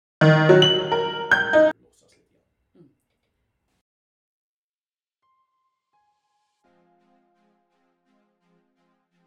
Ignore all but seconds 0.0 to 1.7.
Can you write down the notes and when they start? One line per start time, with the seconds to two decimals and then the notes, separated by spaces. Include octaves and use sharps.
0.21 D#3
0.49 F#3
0.62 F#7
0.92 A#4
1.31 G6
1.53 D#4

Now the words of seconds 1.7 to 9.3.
du låtsas lite grann. Mm.